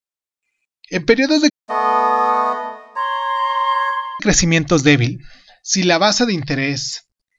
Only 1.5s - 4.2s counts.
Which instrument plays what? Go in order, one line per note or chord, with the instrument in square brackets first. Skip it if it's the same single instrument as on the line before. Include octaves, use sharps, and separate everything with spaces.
[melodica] A3 B3 D#5
[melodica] C#5 A#5 [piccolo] C6